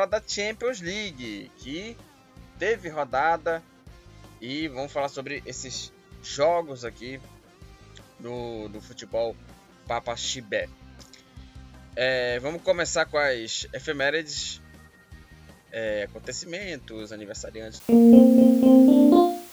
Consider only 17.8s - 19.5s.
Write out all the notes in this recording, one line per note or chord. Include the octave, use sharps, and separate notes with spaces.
A#3
C4
C4
C4
D4
F4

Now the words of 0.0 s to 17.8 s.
da Champions League, que teve rodada. E vamos falar sobre esses jogos aqui no, no futebol Papa Chibé. É, vamos começar com as efemérides, é, acontecimentos, aniversariantes